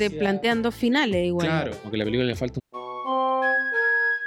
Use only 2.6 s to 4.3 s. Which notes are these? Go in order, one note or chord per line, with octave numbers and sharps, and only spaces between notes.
B2 C#6
C4 C6
G#6
A#4 G#6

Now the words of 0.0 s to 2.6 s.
te plantean dos finales igual. Claro, como que a la película le falta